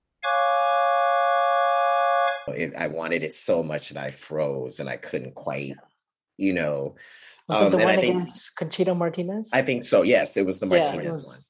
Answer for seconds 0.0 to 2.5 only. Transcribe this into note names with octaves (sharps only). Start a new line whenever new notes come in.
C#5 F5 G#5 C#6 D6 F#6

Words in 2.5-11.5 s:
it, i wanted it so much that i froze and i couldn't quite you know Was it um, the one I think- against Conchita Martinez? I think so. Yes, it was the Yeah, Martinez was- one.